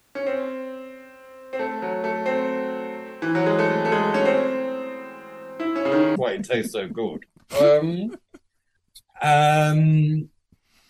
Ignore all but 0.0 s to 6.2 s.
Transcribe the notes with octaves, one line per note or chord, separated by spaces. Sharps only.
C#4
C4
C4
A3
F#3
A3
C4
E3
F#3
G#3
A3
A3
G#3
C#4
C4
E4
C#4
C#3
D#3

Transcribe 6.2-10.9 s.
why it tastes so good. Um, um.